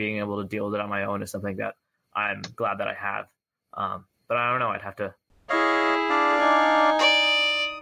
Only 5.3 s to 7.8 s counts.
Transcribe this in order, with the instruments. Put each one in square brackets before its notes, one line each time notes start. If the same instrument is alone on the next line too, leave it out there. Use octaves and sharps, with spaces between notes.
[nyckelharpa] E4 G#4 [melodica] C#5 D#5 F5
[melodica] D4 D5 F5
[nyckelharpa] D#4 G#5
[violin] D5 [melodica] D#6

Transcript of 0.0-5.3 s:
Being able to deal with it on my own is something that I'm glad that I have. Um, but I don't know. I'd have to.